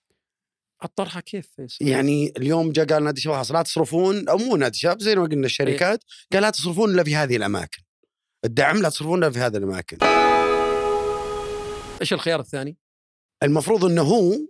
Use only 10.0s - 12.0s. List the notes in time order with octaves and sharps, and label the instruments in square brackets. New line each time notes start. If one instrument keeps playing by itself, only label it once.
[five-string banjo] B3 E4 [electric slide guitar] G#4